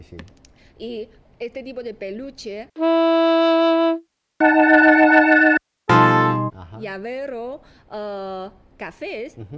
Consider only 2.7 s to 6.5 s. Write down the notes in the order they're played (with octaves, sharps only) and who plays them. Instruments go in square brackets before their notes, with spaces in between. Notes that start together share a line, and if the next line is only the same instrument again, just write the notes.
[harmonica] E4
[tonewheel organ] D#4 F#5 A5
[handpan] B2 G3 D#4 [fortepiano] F3 [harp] G#4 C6 [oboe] A4